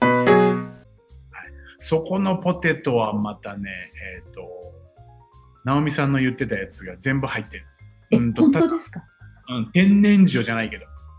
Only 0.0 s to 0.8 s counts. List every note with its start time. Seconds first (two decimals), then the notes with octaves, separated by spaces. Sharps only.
0.02 B2 B4
0.27 F#3 G#4